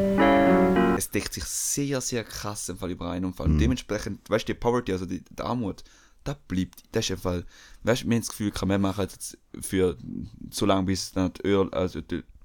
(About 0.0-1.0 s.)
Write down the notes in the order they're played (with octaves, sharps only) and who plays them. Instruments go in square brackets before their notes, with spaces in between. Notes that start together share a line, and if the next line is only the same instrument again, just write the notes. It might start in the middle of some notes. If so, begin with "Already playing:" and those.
Already playing: [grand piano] G3
[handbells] C#4 E4 A4 C#5 F5
[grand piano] F#3
[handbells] A#3 C#4 F4 A#4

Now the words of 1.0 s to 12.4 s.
es deckt sich sehr, sehr krass im Fall überein. Und Mhm. dementsprechend, weißt du, die Poverty, also die, die Armut, da bleibt, das ist im Fall, weißt du, wir haben das Gefühl, kann man machen jetzt für so lange, bis dann die Öl, also die,